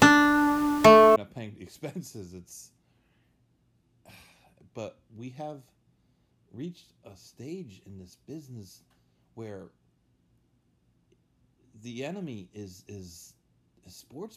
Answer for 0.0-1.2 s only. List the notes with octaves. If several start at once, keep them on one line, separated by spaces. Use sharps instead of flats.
D4
A3